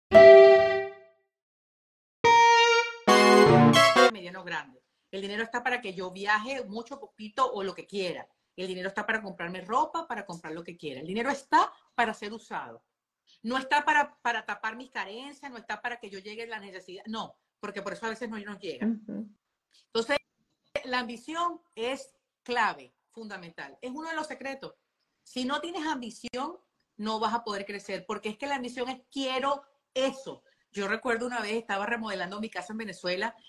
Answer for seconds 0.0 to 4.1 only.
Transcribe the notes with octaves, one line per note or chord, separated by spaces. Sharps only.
G4 E5
A#4
G#3 B3 F#4 C6 C7
A#2 D3
C#5 E5 C6 C#6
B3 F#4 C5 F5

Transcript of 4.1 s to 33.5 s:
mediana o grande. El dinero está para que yo viaje mucho, poquito o lo que quiera. El dinero está para comprarme ropa, para comprar lo que quiera. El dinero está para ser usado. No está para, para tapar mis carencias, no está para que yo llegue a la necesidad. No, porque por eso a veces no nos llega. Entonces, la ambición es clave, fundamental. Es uno de los secretos. Si no tienes ambición, no vas a poder crecer, porque es que la ambición es quiero eso. Yo recuerdo una vez estaba remodelando mi casa en Venezuela